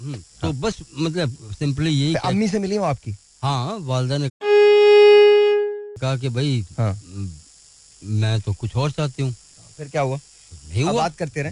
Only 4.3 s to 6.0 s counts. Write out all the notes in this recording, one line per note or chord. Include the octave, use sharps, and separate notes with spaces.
G#4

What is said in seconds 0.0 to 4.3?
हम्म, तो हाँ। बस मतलब सिंपली यही अम्मी से मिली हूँ आपकी। हाँ वालदा ने